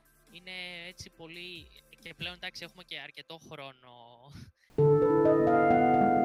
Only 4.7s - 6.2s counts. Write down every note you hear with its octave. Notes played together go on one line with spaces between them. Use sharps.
D3 A4
B4
E4
D#5
B3
F5
B3 F#5
F5
G#3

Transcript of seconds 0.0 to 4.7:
είναι έτσι πολύ. και πλέον εντάξει έχουμε και αρκετό χρόνο